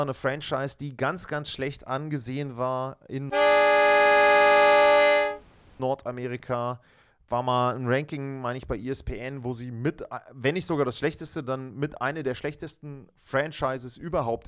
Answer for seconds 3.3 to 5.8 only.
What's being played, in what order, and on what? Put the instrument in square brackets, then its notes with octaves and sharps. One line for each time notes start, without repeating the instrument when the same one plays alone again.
[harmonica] D4 G#4